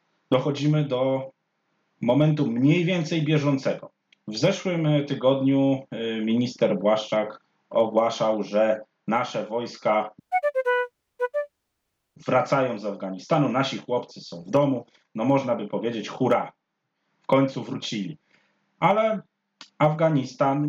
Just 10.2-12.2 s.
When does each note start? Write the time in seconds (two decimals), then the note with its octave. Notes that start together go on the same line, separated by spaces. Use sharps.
10.32 F#5
10.43 D5
10.55 C5
10.65 B4
11.20 B4
11.34 D5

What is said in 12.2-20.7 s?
wracają z Afganistanu, nasi chłopcy są w domu. No można by powiedzieć hurra, w końcu wrócili. Ale Afganistan